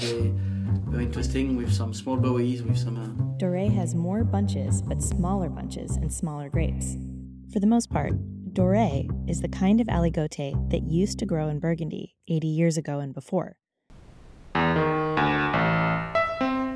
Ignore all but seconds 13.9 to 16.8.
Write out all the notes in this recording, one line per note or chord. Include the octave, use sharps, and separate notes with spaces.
E2
D#3
D2
A1
E5
C4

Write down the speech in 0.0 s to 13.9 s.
very, very interesting with some small berries, with some. Uh... Doré has more bunches, but smaller bunches and smaller grapes. For the most part, Doré is the kind of aligoté that used to grow in Burgundy 80 years ago and before.